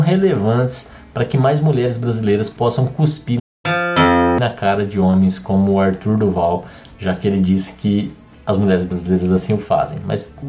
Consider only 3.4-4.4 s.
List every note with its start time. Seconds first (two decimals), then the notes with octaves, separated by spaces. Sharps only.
3.65 F3
3.96 F2